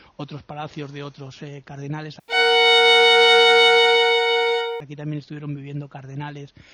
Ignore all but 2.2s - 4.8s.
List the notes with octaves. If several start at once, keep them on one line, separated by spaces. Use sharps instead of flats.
A#4 F#5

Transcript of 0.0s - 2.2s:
otros palacios de otros eh, cardenales.